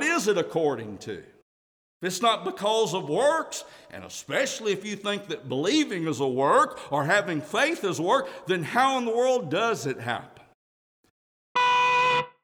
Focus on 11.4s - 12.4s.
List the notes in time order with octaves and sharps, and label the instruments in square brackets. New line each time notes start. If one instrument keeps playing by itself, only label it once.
[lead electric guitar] D2 B4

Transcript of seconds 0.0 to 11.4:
is it according to? If it's not because of works, and especially if you think that believing is a work or having faith is a work, then how in the world does it happen?